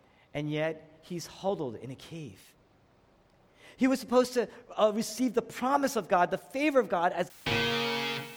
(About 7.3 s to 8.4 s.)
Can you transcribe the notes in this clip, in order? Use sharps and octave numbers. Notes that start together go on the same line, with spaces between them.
G#1 A2 C#3 A#3